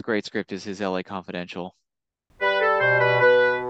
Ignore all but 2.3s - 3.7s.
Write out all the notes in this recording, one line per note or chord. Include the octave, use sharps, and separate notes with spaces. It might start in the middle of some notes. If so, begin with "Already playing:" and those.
G3 B4
A4
B2 C5
B4
B2 B4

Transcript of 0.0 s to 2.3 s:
great script is his LA Confidential.